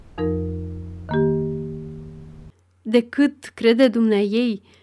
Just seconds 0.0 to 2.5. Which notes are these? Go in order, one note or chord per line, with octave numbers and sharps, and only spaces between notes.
F2 F3 D#4 A#4
D#3 A#3 G4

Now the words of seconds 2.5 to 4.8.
decât crede dumnea ei